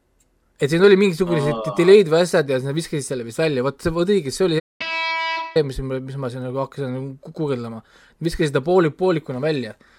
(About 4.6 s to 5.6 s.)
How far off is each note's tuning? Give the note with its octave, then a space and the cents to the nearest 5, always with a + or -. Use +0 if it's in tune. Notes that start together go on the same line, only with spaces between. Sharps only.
E4 -15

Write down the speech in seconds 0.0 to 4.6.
et siin oli mingisugune Aa. delay'd või asjad ja nad viskasid selle vist välja, vot see, vot õige, see oli